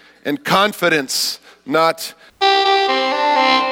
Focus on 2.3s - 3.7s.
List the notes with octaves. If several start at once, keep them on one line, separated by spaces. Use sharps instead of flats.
G4
G4
C4
D4
C4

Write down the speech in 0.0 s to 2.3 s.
and confidence, not